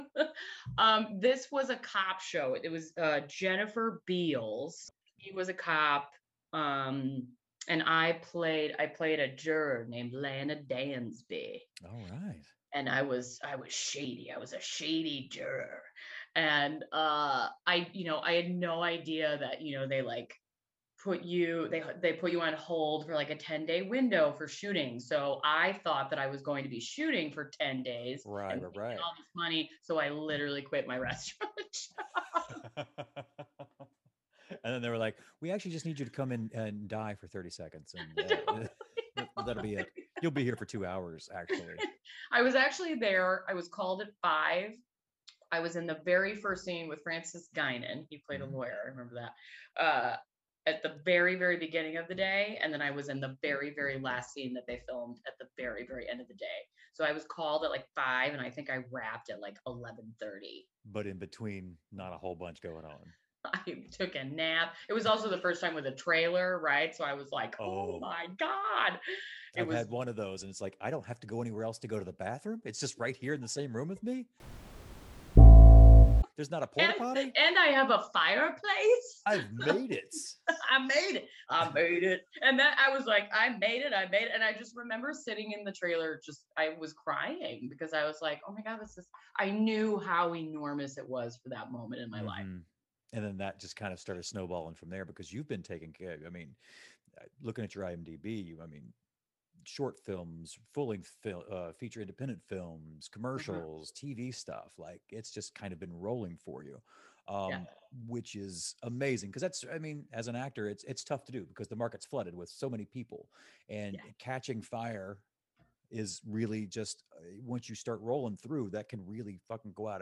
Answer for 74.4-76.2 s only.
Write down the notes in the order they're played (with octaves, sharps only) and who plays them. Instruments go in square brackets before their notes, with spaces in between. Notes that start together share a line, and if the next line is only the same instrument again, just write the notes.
[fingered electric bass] A1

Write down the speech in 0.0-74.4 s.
um, this was a cop show. It was uh, Jennifer Beals. He was a cop, um, and I played. I played a juror named Lana Dansby, all right and I was I was shady. I was a shady juror, and uh, I you know I had no idea that you know they like put you they they put you on hold for like a 10 day window for shooting so i thought that i was going to be shooting for 10 days right and right right all this money. So I literally quit my restaurant. job. and then they were like, "We actually just need you to come in and die for thirty seconds, and uh, that- that'll be it. You'll be here for two hours, actually." I was actually there. I was called at five. I was in the very first scene with Francis Guinan. He played a lawyer. I remember that. Uh, at the very, very beginning of the day. And then I was in the very, very last scene that they filmed at the very, very end of the day. So I was called at like five and I think I wrapped at like 1130. But in between, not a whole bunch going on. I took a nap. It was also the first time with a trailer, right? So I was like, oh, Oh. my God. It I've was had one of those, and it's like I don't have to go anywhere else to go to the bathroom. It's just right here in the same room with me.